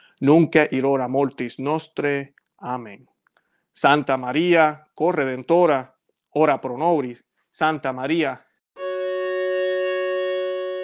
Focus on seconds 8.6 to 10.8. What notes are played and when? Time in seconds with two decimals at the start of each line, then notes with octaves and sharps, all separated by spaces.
8.77 F#4 C#5